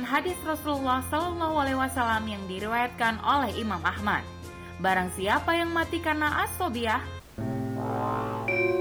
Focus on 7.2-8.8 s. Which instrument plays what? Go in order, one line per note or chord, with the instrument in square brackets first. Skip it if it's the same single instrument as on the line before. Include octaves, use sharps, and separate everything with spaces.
[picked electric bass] A2 C3
[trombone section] B1
[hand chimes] F4 F#4 C#5 [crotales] D7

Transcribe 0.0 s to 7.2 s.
hadis Rasulullah Wasallam yang diriwayatkan oleh Imam Ahmad. Barang siapa yang mati karena asobiah,